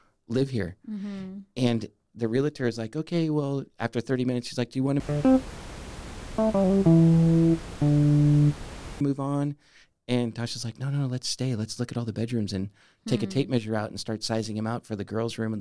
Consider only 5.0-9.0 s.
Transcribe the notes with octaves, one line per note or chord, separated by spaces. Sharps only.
D3
C4
A3
G3
F#3
G3
E3
D3